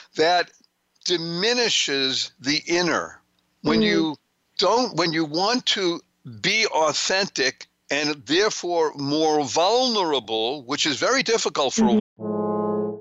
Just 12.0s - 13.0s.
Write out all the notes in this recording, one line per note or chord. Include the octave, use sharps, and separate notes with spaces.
A2 F3 G#3